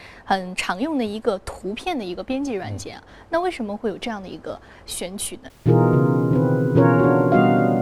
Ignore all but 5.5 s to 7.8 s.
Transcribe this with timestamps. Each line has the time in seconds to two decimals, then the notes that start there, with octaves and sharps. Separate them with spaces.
5.66 B2 E3 D#4 F4 G#4 A#4
5.93 C#3
6.31 D#3 C4 B4
6.75 B2 E3 C#4 F4 A#4 C#5
6.99 D4 F#4
7.32 G3 B3 F#4 D#5 F5